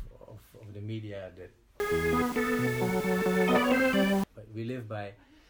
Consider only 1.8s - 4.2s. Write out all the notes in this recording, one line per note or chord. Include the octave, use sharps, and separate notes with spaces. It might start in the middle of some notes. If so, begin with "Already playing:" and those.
Already playing: G#4
E2
B3
B3 A4
B2
F#3
F#3
F#3
B3 D#5
D5
C#5
C4 C5
G3 D5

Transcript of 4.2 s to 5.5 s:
we live by.